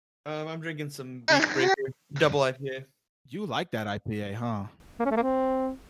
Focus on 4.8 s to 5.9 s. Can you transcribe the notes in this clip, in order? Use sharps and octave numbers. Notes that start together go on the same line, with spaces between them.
A#3
C#4
A3
A#3
C4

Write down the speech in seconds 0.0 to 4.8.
Um, I'm drinking some Beef Breaker double IPA. You like that IPA, huh?